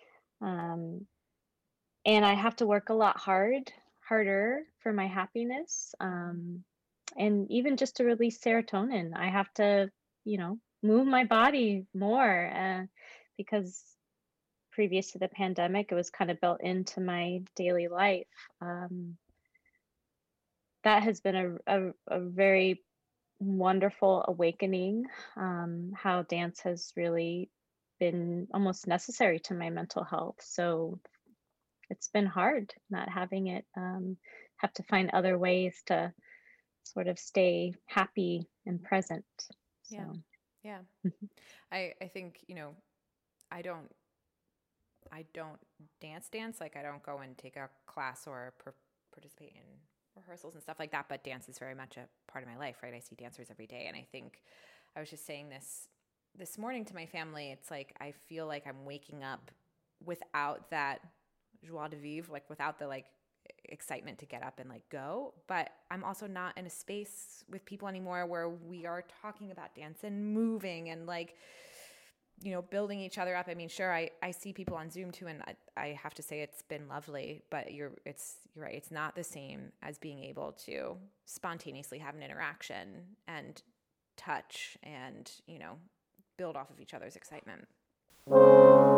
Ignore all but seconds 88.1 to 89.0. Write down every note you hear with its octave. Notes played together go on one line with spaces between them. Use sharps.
C#3 G#3 C4 C5